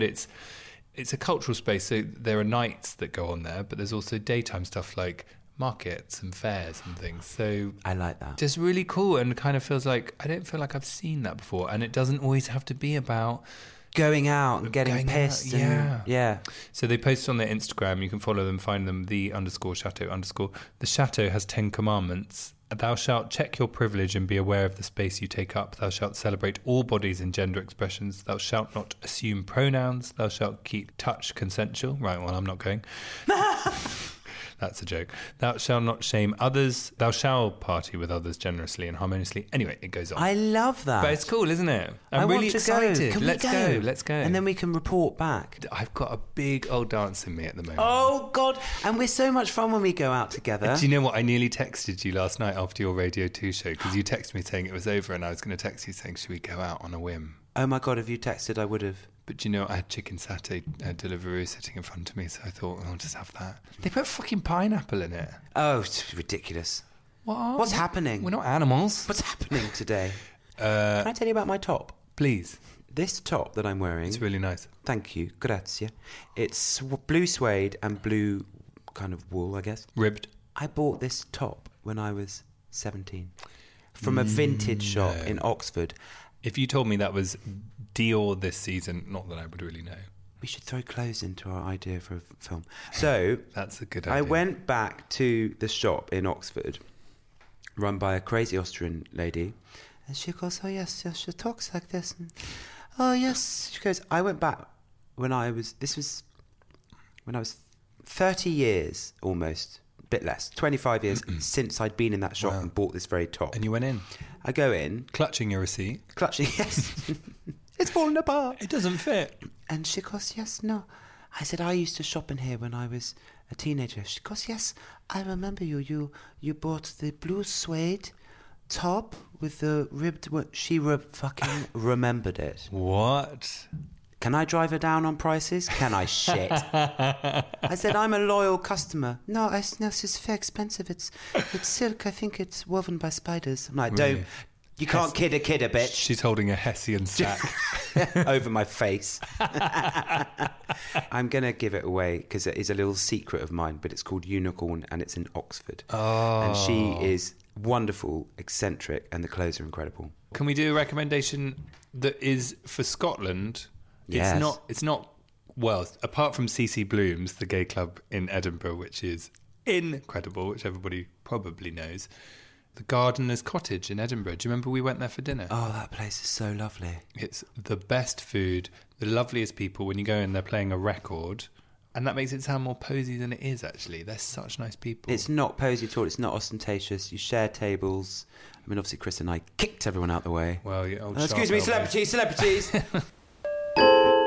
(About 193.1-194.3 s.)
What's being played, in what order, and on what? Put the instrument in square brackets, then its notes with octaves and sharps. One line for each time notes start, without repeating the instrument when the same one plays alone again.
[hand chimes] D5
[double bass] C4 [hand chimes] E4 G#4 A4 [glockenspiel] A5 G#6 F#7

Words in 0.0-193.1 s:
it's it's a cultural space. So there are nights that go on there, but there's also daytime stuff like markets and fairs and things. So I like that. just really cool, and kind of feels like I don't feel like I've seen that before, and it doesn't always have to be about. Going out and getting Going out, pissed. and- yeah. yeah. So they post on their Instagram. You can follow them, find them the underscore chateau underscore. The chateau has ten commandments. Thou shalt check your privilege and be aware of the space you take up. Thou shalt celebrate all bodies and gender expressions. Thou shalt not assume pronouns. Thou shalt keep touch consensual. Right, well, I'm not going. That's a joke. Thou shalt not shame others. Thou shalt party with others generously and harmoniously. Anyway, it goes on. I love that. but it's cool, isn't it? I'm I really excited. Go. Let's we go? Let's go. And then we can report back. I've got a big old dance in me at the moment. Oh God! And we're so much fun when we go out together. Do you know what? I nearly texted you last night after your Radio 2 show because you texted me saying it was over and I was going to text you saying, should we go out on a whim? oh my God! If you texted, I would have. But do you know, I had chicken satay uh, Deliveroo sitting in front of me, so I thought, I'll just have that. They put fucking pineapple in it. Oh, it's ridiculous. What? What's happening? We're not animals. What's happening today? Uh, Can I tell you about my top? please. This top that I'm wearing. It's really nice. Thank you, grazie. It's blue suede and blue kind of wool, I guess. Ribbed. I bought this top when I was 17 from a vintage shop in Oxford. If you told me that was Dior this season, not that I would really know. We should throw clothes into our idea for a film. So That's a good idea. I went back to the shop in Oxford, run by a crazy Austrian lady, and she goes, "Oh yes, yes." She talks like this, and oh yes. She goes, "I went back when I was. This was when I was thirty years almost, a bit less, twenty-five years since I'd been in that shop Wow. and bought this very top." And you went in, I go in, clutching your receipt. clutching. Yes, it's falling apart. It doesn't fit. And she goes, Yes, no. I said, I used to shop in here when I was a teenager. She goes, Yes, I remember you. You you bought the blue suede top with the ribbed. wo-" She re- fucking remembered it. What? Can I drive her down on prices? Can I shit? I said, I'm a loyal customer. No, I, no, is very expensive. It's it's silk. I think it's woven by spiders. I'm like, don't. You can't kid a kid a bitch She's holding a Hessian sack. over my face. I'm going to give it away because it is a little secret of mine, but it's called Unicorn and it's in Oxford. Oh. And she oh. is wonderful, eccentric, and the clothes are incredible. Can we do a recommendation that is for Scotland? Yes. It's not. It's not. Well, apart from CC Blooms, the gay club in Edinburgh, which is incredible, which everybody probably knows. The Gardener's Cottage in Edinburgh. Do you remember we went there for dinner? Oh, that place is so lovely. It's the best food, the loveliest people. When you go in, they're playing a record And that makes it sound more posy than it is, actually. They're such nice people. It's not posy at all. It's not ostentatious. You share tables. I mean, obviously, Chris and I kicked everyone out the way. well, yeah, old Uh, excuse me, elbows. celebrities, celebrities.